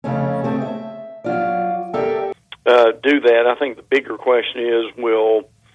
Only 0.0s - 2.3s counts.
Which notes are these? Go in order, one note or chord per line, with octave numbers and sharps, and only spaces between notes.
F2 C#3 A3 C#4
A3 C4 G#4
E5
F#3 F4 D5
G4 A4 A#4 D5 E5 G5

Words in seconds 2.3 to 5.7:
uh, do that. I think the bigger question is, will